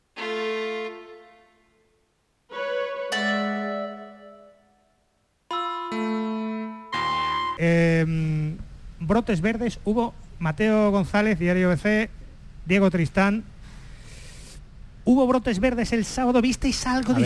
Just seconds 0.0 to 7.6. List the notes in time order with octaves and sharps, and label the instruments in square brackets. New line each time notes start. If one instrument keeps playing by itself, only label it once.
[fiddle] A3 F4
[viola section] B4 C#5
[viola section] G#3 [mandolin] D5 E5 F#5
[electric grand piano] F4 [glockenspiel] B5 E6
[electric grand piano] A3
[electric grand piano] D#2 A#2 A#6 [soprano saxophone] C6